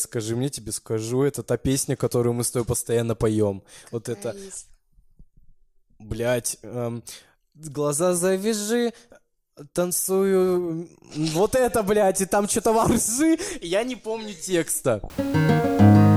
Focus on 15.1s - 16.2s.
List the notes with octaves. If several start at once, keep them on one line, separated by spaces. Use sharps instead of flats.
C#4
D#3
A#3
C#4
G#2
D#3